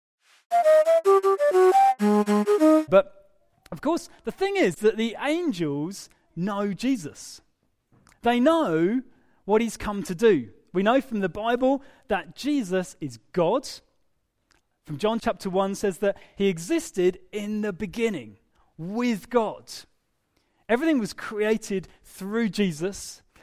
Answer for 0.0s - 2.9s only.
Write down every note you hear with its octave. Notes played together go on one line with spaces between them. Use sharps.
F5
D#5
E5
G4
G4
D5
F#4
G5
G#3
G#3
G#4
D#4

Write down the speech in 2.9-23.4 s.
But Of course, the thing is that the angels know Jesus. They know what he's come to do. We know from the Bible that Jesus is God. From John chapter 1 says that he existed in the beginning with God. Everything was created through Jesus,